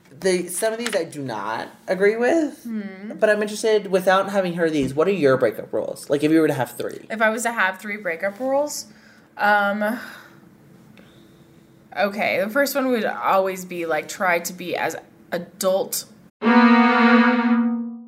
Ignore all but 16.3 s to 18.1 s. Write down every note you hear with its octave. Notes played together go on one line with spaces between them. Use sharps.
A#3 B3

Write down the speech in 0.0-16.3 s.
The some of these I do not agree with, Hmm. but I'm interested. Without having heard these, what are your breakup rules? Like if you were to have three. If I was to have three breakup rules, um Okay, the first one would always be like try to be as adult